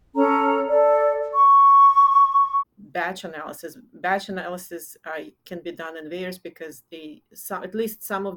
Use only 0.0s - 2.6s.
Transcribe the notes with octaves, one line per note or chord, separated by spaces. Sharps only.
C#4 A4 A#5
A4 D5
C#6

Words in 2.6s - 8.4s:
batch analysis. Batch analysis uh, can be done in VAERS because the some, at least some of